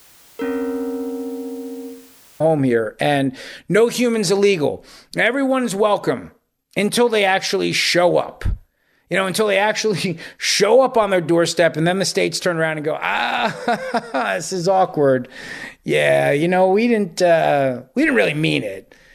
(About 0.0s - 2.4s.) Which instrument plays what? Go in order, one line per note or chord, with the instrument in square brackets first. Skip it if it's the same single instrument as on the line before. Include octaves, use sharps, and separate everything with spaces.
[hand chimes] C4 C#4 A#4